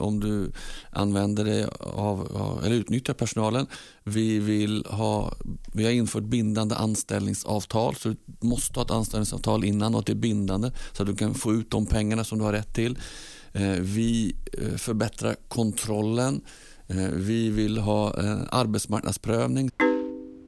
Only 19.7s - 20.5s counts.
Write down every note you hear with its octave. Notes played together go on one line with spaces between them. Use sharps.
C4 D#4 G4 B4